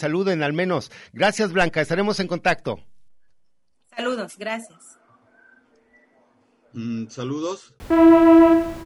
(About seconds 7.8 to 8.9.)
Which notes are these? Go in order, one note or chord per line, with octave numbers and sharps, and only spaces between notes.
E4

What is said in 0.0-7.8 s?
saluden al menos. Gracias Blanca, estaremos en contacto. Saludos, gracias. Mm, saludos,